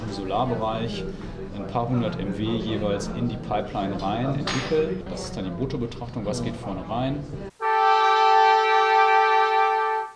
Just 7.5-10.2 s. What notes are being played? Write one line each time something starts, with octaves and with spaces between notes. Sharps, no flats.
G4 A4